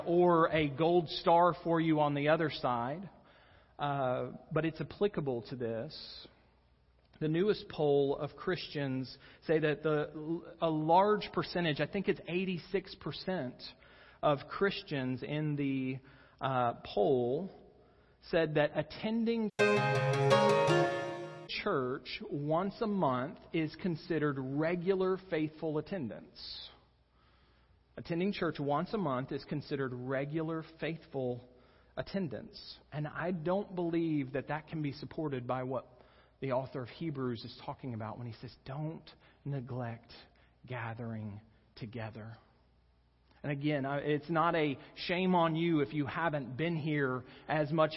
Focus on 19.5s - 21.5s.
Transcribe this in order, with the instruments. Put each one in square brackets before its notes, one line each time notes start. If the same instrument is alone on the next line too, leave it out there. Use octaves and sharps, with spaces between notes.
[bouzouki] G#3 C5 D#5
C#3
C#3
C#3
G#3 A#4 C#5
D#3
D#3 F4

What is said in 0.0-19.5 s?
or a gold star for you on the other side, uh, but it's applicable to this. The newest poll of Christians say that the, a large percentage, I think it's 86% of Christians in the uh, poll said that attending